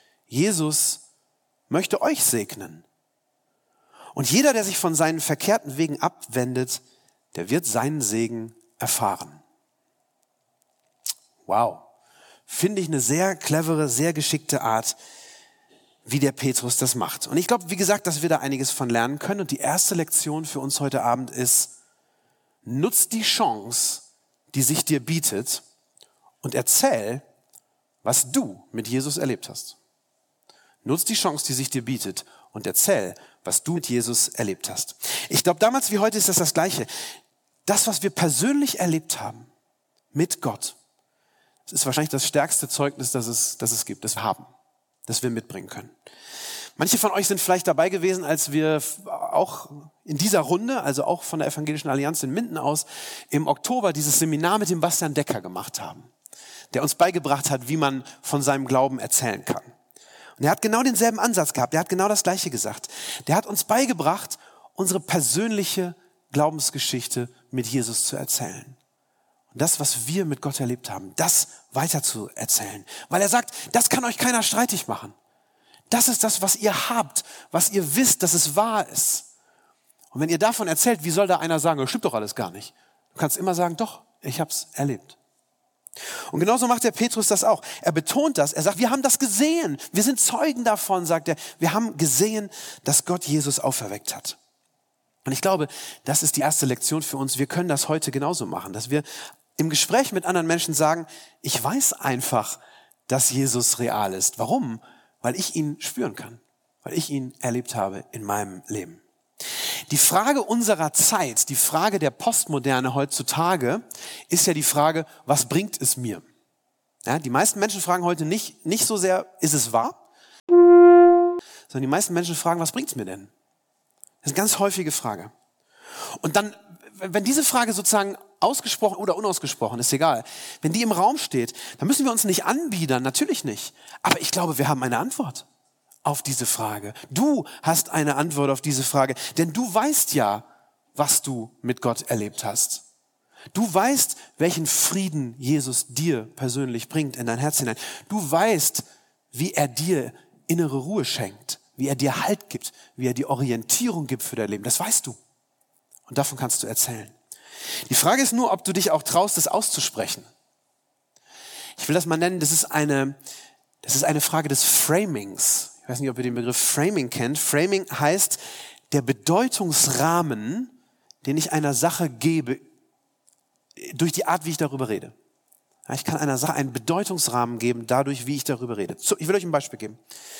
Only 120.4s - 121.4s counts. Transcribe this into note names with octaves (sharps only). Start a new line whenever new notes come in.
F4